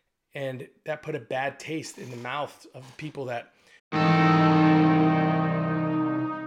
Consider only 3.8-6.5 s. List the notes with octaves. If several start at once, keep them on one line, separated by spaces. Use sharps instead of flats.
C2 G#2 D#3 E3 D#4 A4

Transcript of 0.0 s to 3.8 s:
and that put a bad taste in the mouth of the people that